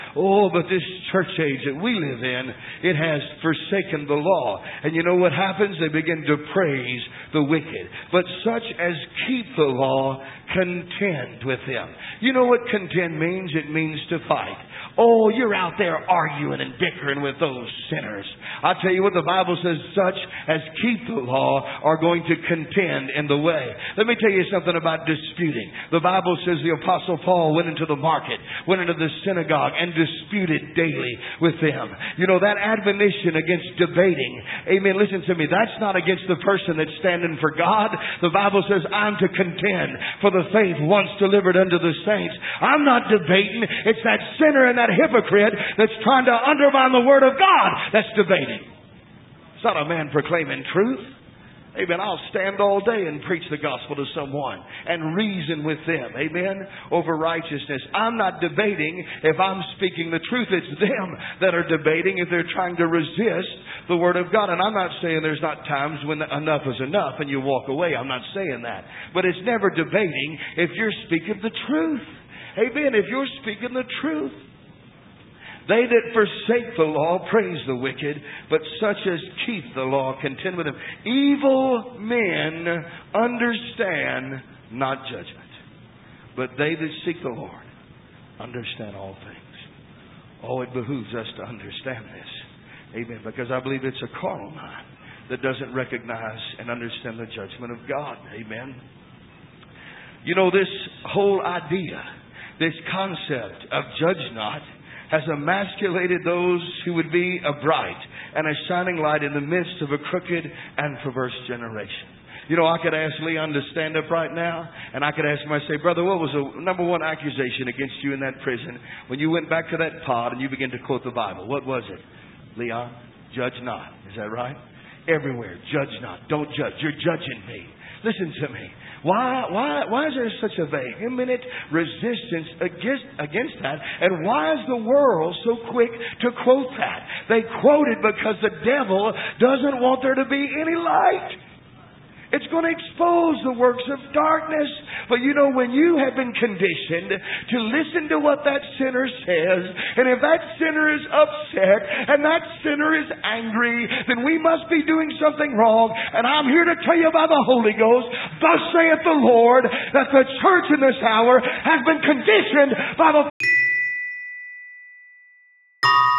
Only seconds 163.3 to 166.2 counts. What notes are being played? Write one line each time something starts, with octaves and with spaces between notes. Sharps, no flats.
B6 D#7
B5 C#6 D#6 A#6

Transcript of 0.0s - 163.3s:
Oh, but this church age that we live in, it has forsaken the law. And you know what happens? They begin to praise the wicked. But such as keep the law contend with them. You know what contend means? It means to fight. Oh, you're out there arguing and bickering with those sinners. I tell you what, the Bible says, such as keep the law are going to contend in the way. Let me tell you something about disputing. The Bible says the Apostle Paul went into the market, went into the synagogue, and disputed daily with them. You know, that admonition against debating, amen, listen to me, that's not against the person that's standing for God. The Bible says, I'm to contend for the faith once delivered unto the saints. I'm not debating. It's that sinner and that that hypocrite that's trying to undermine the Word of God that's debating. It's not a man proclaiming truth. Amen. I'll stand all day and preach the gospel to someone and reason with them. Amen. Over righteousness. I'm not debating if I'm speaking the truth. It's them that are debating if they're trying to resist the word of God. And I'm not saying there's not times when enough is enough and you walk away. I'm not saying that. But it's never debating if you're speaking the truth. Amen. If you're speaking the truth. They that forsake the law praise the wicked, but such as keep the law contend with them. Evil men understand not judgment, but they that seek the Lord understand all things. Oh, it behooves us to understand this. Amen. Because I believe it's a carnal mind that doesn't recognize and understand the judgment of God. Amen. You know, this whole idea, this concept of judge not, has emasculated those who would be a bright and a shining light in the midst of a crooked and perverse generation. You know, I could ask Leon to stand up right now, and I could ask him, I say, brother, what was the number one accusation against you in that prison when you went back to that pod and you began to quote the Bible? What was it? Leon, judge not. Is that right? Everywhere, judge not. Don't judge. You're judging me. Listen to me. Why, why, why is there such a vehement resistance against, against that? And why is the world so quick to quote that? They quote it because the devil doesn't want there to be any light. It's going to expose the works of darkness. But you know, when you have been conditioned to listen to what that sinner says, and if that sinner is upset and that sinner is angry, then we must be doing something wrong. And I'm here to tell you by the Holy Ghost, thus saith the Lord, that the church in this hour has been conditioned by the